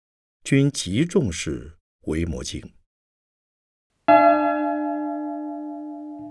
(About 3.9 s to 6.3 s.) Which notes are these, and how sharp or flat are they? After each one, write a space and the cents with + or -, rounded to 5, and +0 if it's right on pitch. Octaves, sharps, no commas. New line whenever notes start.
D4 +30 F5 -45 G#5 +30